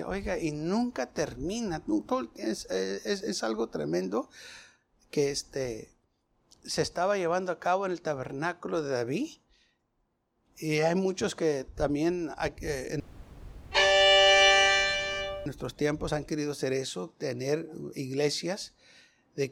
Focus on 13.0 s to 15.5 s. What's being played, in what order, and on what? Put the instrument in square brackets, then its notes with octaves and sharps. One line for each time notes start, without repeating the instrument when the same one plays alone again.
[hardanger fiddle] G4 D5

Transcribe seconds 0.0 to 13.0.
oiga, y nunca termina. Es, es, algo tremendo que este, se estaba llevando a cabo en el tabernáculo de David. Y hay muchos que también en